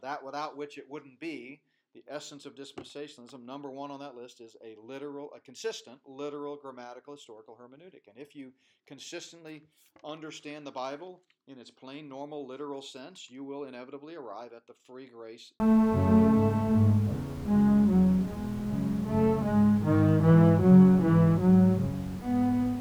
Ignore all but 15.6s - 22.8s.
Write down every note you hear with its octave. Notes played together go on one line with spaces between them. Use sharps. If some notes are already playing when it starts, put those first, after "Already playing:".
Already playing: A3
F#2 C#3
G#2
G#2
E2 C#3
F#2 C#3 G#3
E2 C#3 F#3
E2 B2 G#3
F#2 C#3
F#2 C#3 A3
G#2 G#3
G#2 D#3
G#2 E3
F#2 C#3 F#3
G#2 E3
G#2 F#3
F#2 C#3
G#2 B3